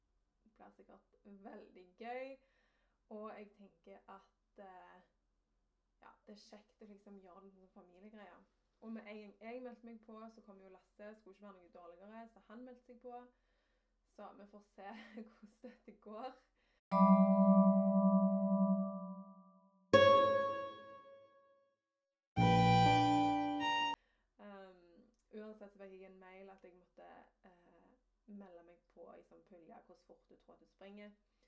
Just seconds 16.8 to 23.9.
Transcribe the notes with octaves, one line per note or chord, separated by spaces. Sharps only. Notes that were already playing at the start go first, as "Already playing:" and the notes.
F#3 G3 D5 E5 B5 D6
C#5
A#1 B4 G5
D4
A#5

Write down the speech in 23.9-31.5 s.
Um, uansett så fikk jeg en mail at jeg måtte uh, melde meg på i sånn pulje hvor fort du tror at du springer.